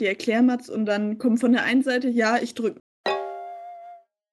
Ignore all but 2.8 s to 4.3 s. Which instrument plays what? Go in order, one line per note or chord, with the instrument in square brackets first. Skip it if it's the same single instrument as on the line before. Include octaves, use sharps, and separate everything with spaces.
[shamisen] G4 C#5 [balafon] D#5 G#5 C#6 [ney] F5